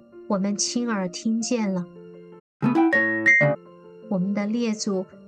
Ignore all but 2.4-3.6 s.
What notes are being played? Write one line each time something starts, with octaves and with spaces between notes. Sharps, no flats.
C#3 A3 B3
E4 F#5 G5
A2 C#5 A#6
A#6 C7
D2 C#3 D5